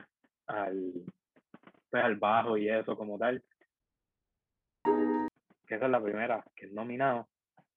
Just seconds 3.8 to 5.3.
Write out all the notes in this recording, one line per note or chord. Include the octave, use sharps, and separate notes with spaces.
B3 D#4 G#4 A#5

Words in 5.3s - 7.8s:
Que esa es la primera, que es nominado.